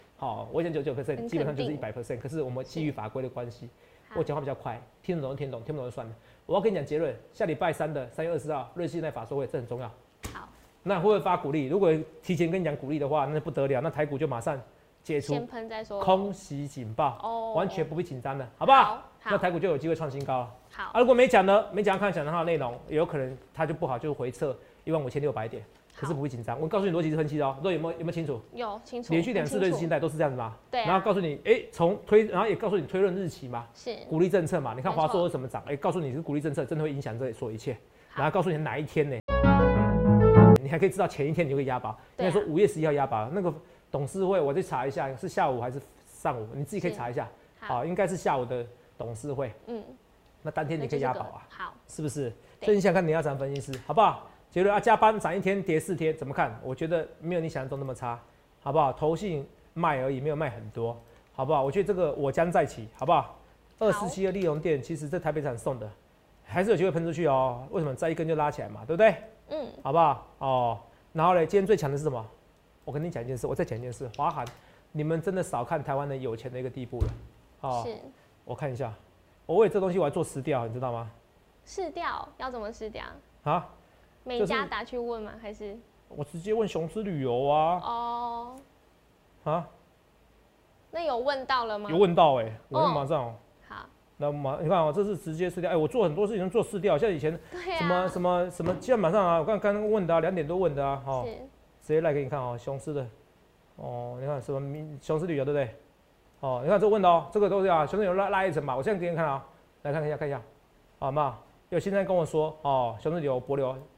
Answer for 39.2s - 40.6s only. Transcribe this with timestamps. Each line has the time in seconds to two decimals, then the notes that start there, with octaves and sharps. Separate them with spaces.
39.28 B1 C#5
39.43 A2 F#3 C#4
39.58 B1 B4
39.74 A2 G#3
39.88 A1
40.05 A2 G#3
40.19 A1 A4
40.34 A2 F3 G#3 C#4 A4